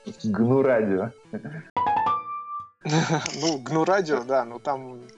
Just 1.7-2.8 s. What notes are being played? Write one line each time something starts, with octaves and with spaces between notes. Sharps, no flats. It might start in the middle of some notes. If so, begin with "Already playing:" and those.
B5
G#5
A5
D6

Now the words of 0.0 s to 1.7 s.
Гну радио.